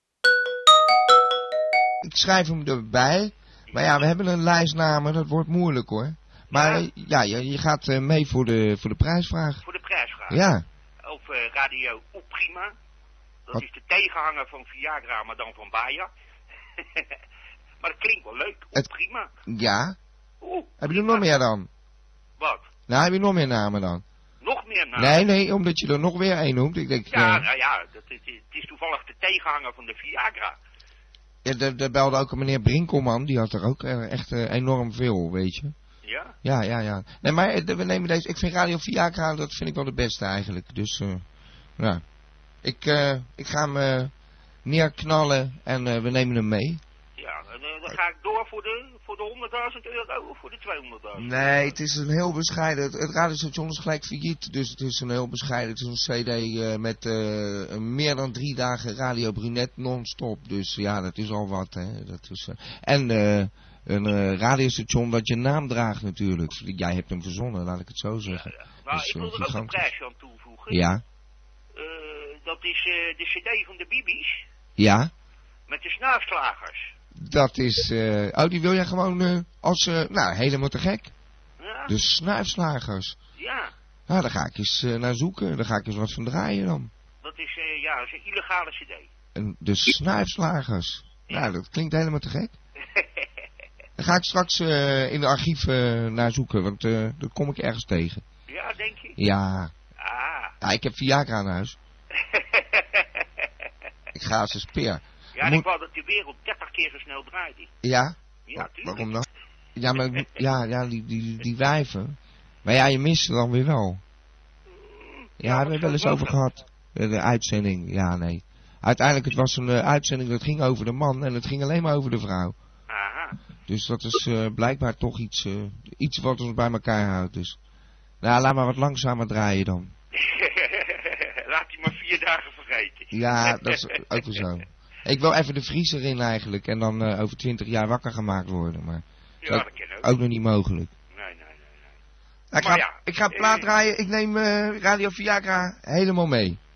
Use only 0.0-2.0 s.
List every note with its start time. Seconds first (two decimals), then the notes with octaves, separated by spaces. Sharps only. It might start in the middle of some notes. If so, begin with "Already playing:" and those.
0.24 B4 F#6
0.46 B4
0.67 D#5 D#6
0.89 F#5
1.09 B4 E6
1.31 B4
1.52 D#5
1.73 F#5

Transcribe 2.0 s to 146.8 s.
Ik schrijf hem erbij. Maar ja, we hebben een lijst namen, dat wordt moeilijk hoor. Maar Ja. ja, je, je gaat mee voor de, voor de prijsvraag. Voor de prijsvraag. Ja, Of eh, Radio Opprima. Dat Wat? is de tegenhanger van Viagra, maar dan van Bayer. maar dat klinkt wel leuk. Het- Opprima. ja. Heb je er nog meer dan? wat? Nou, heb je nog meer namen dan? Nog meer naam? Nee, nee, omdat je er nog weer één noemt. Ik denk, Ja, eh, nou ja, dat is, het is toevallig de tegenhanger van de Viagra. ja, daar- daar belde ook een meneer Brinkelman. Die had er ook eh, echt eh, enorm veel, weet je. Ja? Ja, ja, ja. Nee, maar we nemen deze. Ik vind Radio Viagra, dat vind ik wel de beste eigenlijk. Dus, ja. Ik, ik ga hem neerknallen en we nemen hem mee. Ja, en, dan ga ik door voor de, voor de 100.000 euro of voor de 200.000? Nee, het is een heel bescheiden. Het, het radiostation is gelijk failliet. Dus het is een heel bescheiden. Het is een CD eh, met eh, een meer dan drie dagen Radio Brunet non-stop. Dus ja, dat is al wat. Hè. Dat is, eh, en eh, een eh, radiostation dat je naam draagt natuurlijk. Jij hebt hem verzonnen, laat ik het zo zeggen. Nou, Dus, ik wil eh, er ook een prijsje aan toevoegen. Ja, Eh, dat is eh, de cd van de Bibi's ja. met de snuifslagers. Dat is... eh, oh, die wil jij gewoon eh, als... eh, nou, helemaal te gek. Ja, De snuifslagers. ja. Nou, daar ga ik eens naar zoeken. Daar ga ik eens wat van draaien dan. Dat is, ja, dat is een illegale cd. En de snuifslagers. Nou, dat klinkt helemaal te gek. Daar ga ik straks in de archief eh, naar zoeken, want dat kom ik ergens tegen. ja, denk je? Ja, Ah. ja ik heb Viagra aan huis. Ik ga als een speer. Ja, en Moet- ik wou dat de wereld 30 keer zo snel draaide. Ja? Ja, Wa- tuurlijk. Waarom dan? Ja, maar ja, ja die, die, die wijven. Maar ja, je mist ze dan weer wel. Ja, hebben we wel eens over gehad. De, de uitzending, ja, nee. Uiteindelijk, het was een eh, uitzending dat ging over de man en het ging alleen maar over de vrouw. Aha. Dus dat is eh, blijkbaar toch iets, eh, iets wat ons bij elkaar houdt. Dus. Nou, laat maar wat langzamer draaien dan. Laat die maar vier dagen vergeten. Ja, dat is ook weer zo. Ik wil even de vriezer in eigenlijk en dan eh, over twintig jaar wakker gemaakt worden. Maar Ja, dat ook. ook nog niet mogelijk. Nee, nee, nee. nee. Ik, ga, ja, ik ga plaat eh, draaien. Ik neem eh, Radio Viagra helemaal mee.